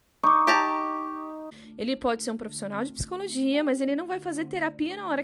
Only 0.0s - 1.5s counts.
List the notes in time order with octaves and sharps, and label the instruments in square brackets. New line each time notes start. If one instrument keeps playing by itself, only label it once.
[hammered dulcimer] D#4 [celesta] C#6 D6
[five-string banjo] G4 A5 A#5